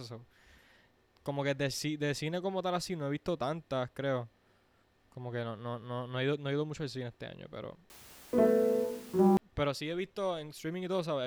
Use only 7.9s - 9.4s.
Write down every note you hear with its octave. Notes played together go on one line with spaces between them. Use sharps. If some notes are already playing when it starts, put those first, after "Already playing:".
B3
A3
F#3
G3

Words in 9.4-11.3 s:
Pero sí he visto en streaming y todo, ¿sabes?